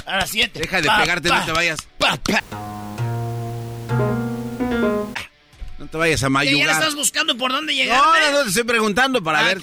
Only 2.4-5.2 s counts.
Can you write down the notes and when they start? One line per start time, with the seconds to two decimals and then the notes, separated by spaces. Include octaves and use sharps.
2.52 G#2
2.98 A#2
3.89 B2 A#3
3.99 G#3
4.08 A#3
4.60 B3
4.71 A#3
4.83 G#3